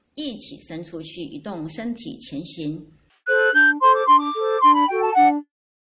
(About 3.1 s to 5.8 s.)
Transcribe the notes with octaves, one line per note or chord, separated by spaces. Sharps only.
A4 C5 F#6
D4 G6
A4 C5 C6
D6
D4 C6
D6
A4 C5
D4 C6
B5
F#4 A4 G5
A5
D4 F#5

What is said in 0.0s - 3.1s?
一起伸出去，移动身体前行，